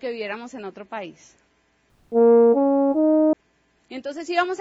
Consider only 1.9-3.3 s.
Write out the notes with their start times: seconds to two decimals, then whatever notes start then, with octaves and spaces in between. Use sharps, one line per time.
2.15 A#3
2.55 C#4
2.95 D#4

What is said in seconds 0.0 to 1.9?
que viviéramos en otro país.